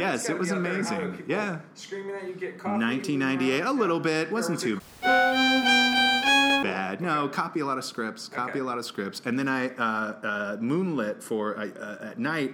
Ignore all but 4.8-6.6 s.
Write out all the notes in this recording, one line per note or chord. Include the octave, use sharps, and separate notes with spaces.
C4 F#5
G5
B3 G5
G5
C#4 G#5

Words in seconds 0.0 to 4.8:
Yes, it was be out there. amazing. How do people Yeah. screaming at you, get coffee. 1998, a little bit, wasn't was too cool?